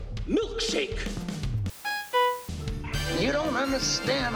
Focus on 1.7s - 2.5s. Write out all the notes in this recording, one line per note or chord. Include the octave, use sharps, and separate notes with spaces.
G#5
B4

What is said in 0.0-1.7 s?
milkshake.